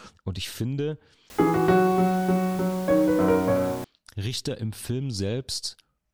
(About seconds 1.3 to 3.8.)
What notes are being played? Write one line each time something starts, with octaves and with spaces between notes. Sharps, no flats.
E3 G#4
F#4
F#3 F#4
F#3
F#3
F#3
D#3 C#5
B4
F#2
A#4
B2 C#5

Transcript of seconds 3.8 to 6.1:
Richter im Film selbst